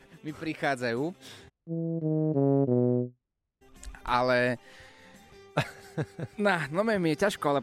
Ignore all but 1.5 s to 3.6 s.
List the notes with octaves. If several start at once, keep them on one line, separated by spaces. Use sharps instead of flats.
E3
D#3
C#3
B2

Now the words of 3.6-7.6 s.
Ale... No, no mi je ťažko, ale